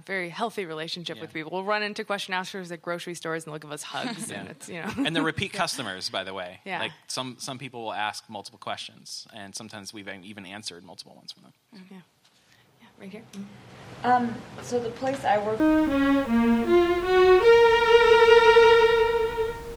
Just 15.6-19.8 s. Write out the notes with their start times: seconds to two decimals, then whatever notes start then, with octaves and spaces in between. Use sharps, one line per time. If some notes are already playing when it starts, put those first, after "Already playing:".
Already playing: D#4
15.90 C#4
16.28 A#3
16.66 F4
17.05 F#4
17.43 A#4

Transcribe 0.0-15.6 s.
very healthy relationship yeah. with people. We'll run into question askers at grocery stores and they'll give us hugs, yeah. and it's you know. and they're repeat customers, by the way. Yeah. Like some some people will ask multiple questions, and sometimes we've even answered multiple ones for them. Yeah. Yeah. Right here. Mm-hmm. Um, so the place I work